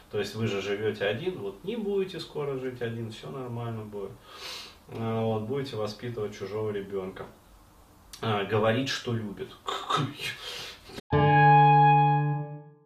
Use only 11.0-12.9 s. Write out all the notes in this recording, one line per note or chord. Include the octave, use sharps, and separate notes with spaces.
D3 G#5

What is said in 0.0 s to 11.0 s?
то есть вы же живете один, вот не будете скоро жить один, все нормально будет. А, вот, будете воспитывать чужого ребенка. А, говорить, что любит.